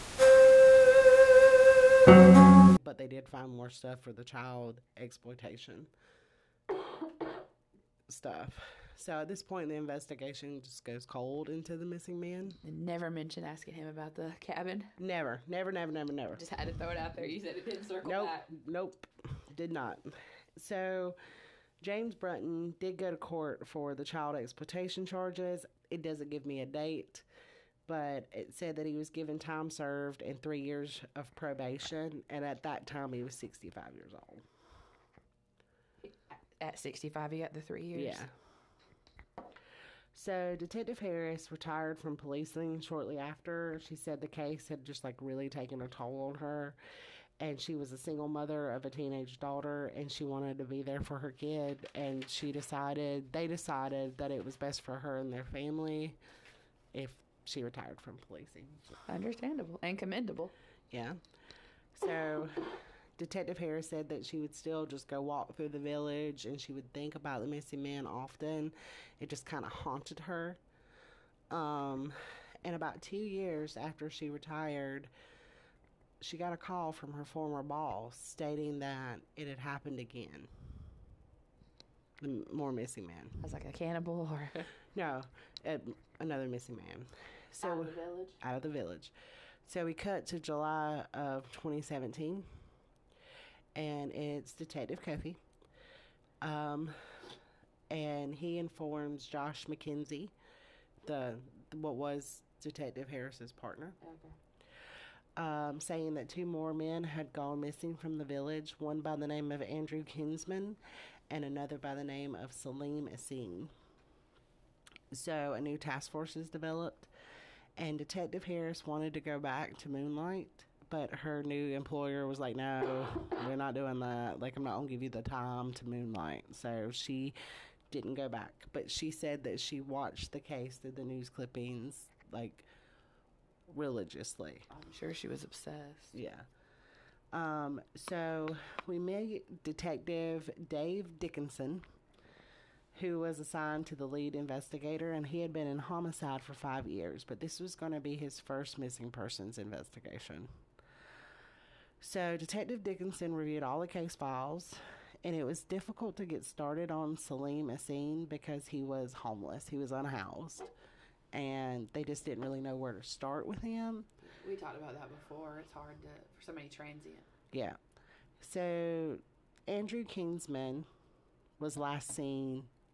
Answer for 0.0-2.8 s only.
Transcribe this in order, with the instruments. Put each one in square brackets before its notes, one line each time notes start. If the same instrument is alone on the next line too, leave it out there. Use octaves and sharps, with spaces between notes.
[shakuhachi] C5
[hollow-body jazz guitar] F2 F#3
[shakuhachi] C#4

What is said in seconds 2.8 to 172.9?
but they did find more stuff for the child exploitation stuff. So at this point, the investigation just goes cold into the missing men. never mentioned asking him about the cabin. Never, never, never, never, never. Just had to throw it out there. You said it didn't circle Nope, back. nope, did not. So, James Brunton did go to court for the child exploitation charges. It doesn't give me a date, but it said that he was given time served and three years of probation, and at that time he was 65 years old. At 65, he got the three years. Yeah. So Detective Harris retired from policing shortly after. She said the case had just like really taken a toll on her. And she was a single mother of a teenage daughter and she wanted to be there for her kid. And she decided, they decided that it was best for her and their family if she retired from policing. Understandable and commendable. Yeah. So Detective Harris said that she would still just go walk through the village and she would think about the missing man often. It just kind of haunted her. Um, and about two years after she retired, she got a call from her former boss stating that it had happened again. The more missing man. I was like a cannibal or No, another missing man. So village. out of the village. So we cut to July of 2017, and it's Detective Kofi. Um, and he informs Josh McKenzie, the what was Detective Harris's partner, um, saying that two more men had gone missing from the village. One by the name of Andrew Kinsman, and another by the name of Selim Esen. So a new task force is developed, and Detective Harris wanted to go back to Moonlight, but her new employer was like, "No, we're not doing that. Like, I'm not gonna give you the time to Moonlight." So she didn't go back, but she said that she watched the case through the news clippings, like religiously. I'm sure she was obsessed. Yeah. Um, so we met Detective Dave Dickinson, who was assigned to the lead investigator, and he had been in homicide for five years, but this was going to be his first missing persons investigation. So Detective Dickinson reviewed all the case files, and it was difficult to get started on Selim Esen because he was homeless, he was unhoused, and they just didn't really know where to start with him. We talked about that before. It's hard to for somebody transient. Yeah. So Andrew Kinsman was last seen